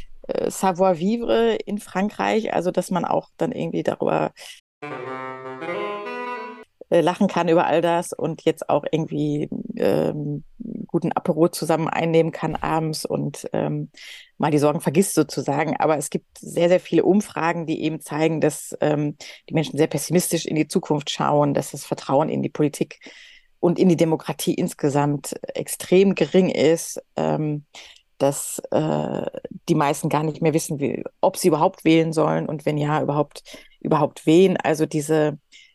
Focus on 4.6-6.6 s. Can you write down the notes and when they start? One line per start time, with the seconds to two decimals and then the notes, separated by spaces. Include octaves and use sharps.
4.82 D3
4.90 C3
4.98 B2
5.05 C3
5.44 C3
5.60 E3
5.67 F3
5.75 G#3
6.05 B3
6.26 B3
6.37 A3